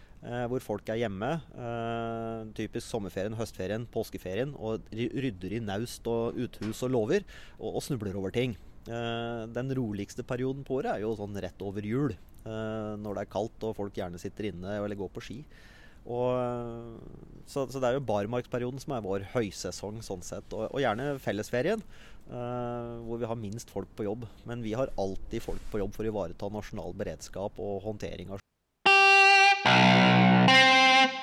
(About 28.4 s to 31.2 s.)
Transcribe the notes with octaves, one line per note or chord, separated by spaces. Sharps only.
G4
B1
C4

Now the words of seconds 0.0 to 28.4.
Eh, hvor folk er hjemme. Eh, typisk sommerferien, høstferien, påskeferien. Og rydder i naust og uthus og låver, og, og, snubler over ting. Eh, den roligste perioden på året er jo sånn rett over jul. når det er kaldt og folk gjerne sitter inne eller går på ski. Og, så, så, det er jo barmarksperioden som er vår høysesong sånn sett. Og, og gjerne fellesferien, uh, hvor vi har minst folk på jobb. Men vi har alltid folk på jobb for å ivareta nasjonal beredskap og håndtering av